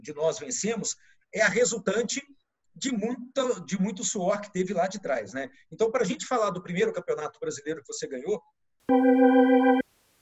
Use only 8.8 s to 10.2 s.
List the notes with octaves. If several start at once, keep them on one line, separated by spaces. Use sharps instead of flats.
C4 B4 G5